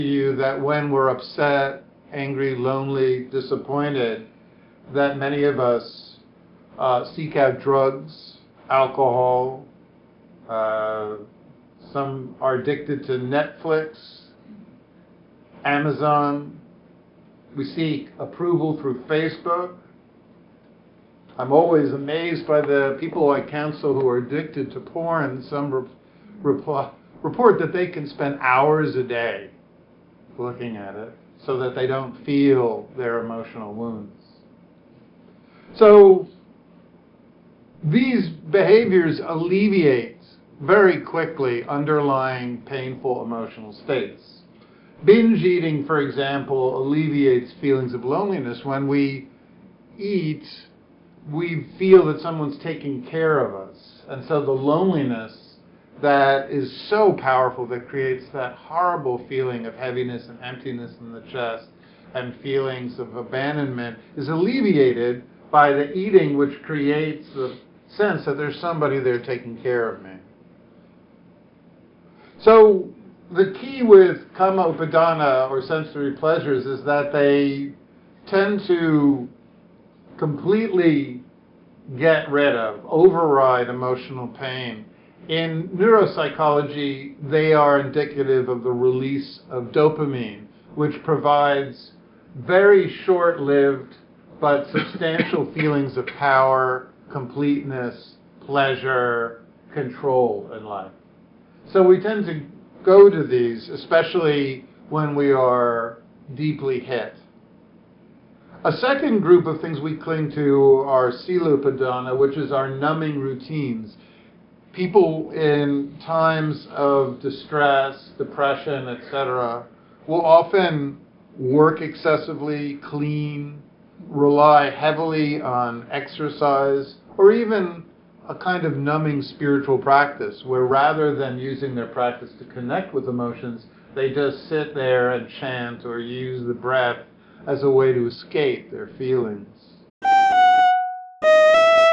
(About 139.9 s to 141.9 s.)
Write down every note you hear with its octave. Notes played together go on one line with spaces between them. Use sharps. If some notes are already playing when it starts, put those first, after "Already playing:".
G5
F#5
D#5
E5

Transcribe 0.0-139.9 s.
you that when we're upset angry, lonely, disappointed, that many of us uh, seek out drugs, alcohol. Uh, some are addicted to Netflix, Amazon. We seek approval through Facebook. I'm always amazed by the people I counsel who are addicted to porn. Some re- reply, report that they can spend hours a day looking at it so that they don't feel their emotional wounds. So these behaviors alleviate very quickly underlying painful emotional states. Binge eating, for example, alleviates feelings of loneliness. When we eat, we feel that someone's taking care of us. And so the loneliness that is so powerful that creates that horrible feeling of heaviness and emptiness in the chest and feelings of abandonment is alleviated by the eating, which creates the sense that there's somebody there taking care of me. So the key with kama upadana or sensory pleasures is that they tend to completely get rid of, override emotional pain. In neuropsychology, they are indicative of the release of dopamine, which provides very short lived but substantial feelings of power, completeness, pleasure, control in life. So we tend to go to these, especially when we are deeply hit. A second group of things we cling to are sila upadana, which is our numbing routines. People in times of distress, depression, etc., will often work excessively, clean, rely heavily on exercise, or even a kind of numbing spiritual practice where rather than using their practice to connect with emotions, they just sit there and chant or use the breath as a way to escape their feelings.